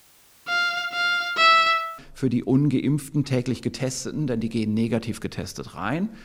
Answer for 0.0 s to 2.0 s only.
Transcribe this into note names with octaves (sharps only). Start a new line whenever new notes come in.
F5
F5
E5